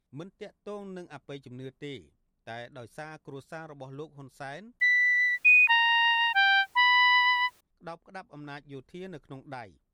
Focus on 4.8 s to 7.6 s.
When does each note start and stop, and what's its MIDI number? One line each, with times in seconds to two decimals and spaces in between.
4.81 5.35 95
5.45 5.68 99
5.69 6.32 82
6.34 6.61 79
6.75 7.46 83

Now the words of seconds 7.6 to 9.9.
ក្តោបក្តាប់អំណាចយោធានៅក្នុងដៃ